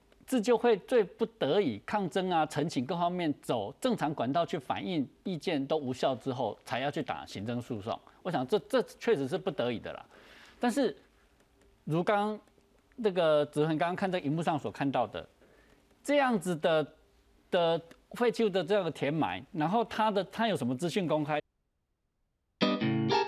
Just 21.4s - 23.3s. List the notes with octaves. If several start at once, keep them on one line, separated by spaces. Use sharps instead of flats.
G3 B3 D4 B4 D#5
A2 C#3
G4 G#4 A#4 E5 G#5 A5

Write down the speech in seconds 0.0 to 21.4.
自救会最不得已抗争啊、陈情各方面走正常管道去反映意见都无效之后，才要去打行政诉讼。我想这这确实是不得已的啦。但是如刚那个子恒刚刚看在荧幕上所看到的这样子的的。废旧的这样的填埋，然后它的它有什么资讯公开？